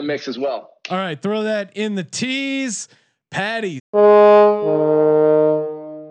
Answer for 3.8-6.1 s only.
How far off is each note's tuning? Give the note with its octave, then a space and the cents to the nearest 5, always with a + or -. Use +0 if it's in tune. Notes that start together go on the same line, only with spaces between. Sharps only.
G#3 +5
D#3 -25